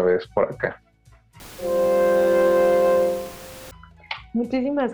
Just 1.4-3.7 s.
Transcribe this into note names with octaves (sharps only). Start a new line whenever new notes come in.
F2 G3 F4 C5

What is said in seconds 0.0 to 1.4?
vez por acá.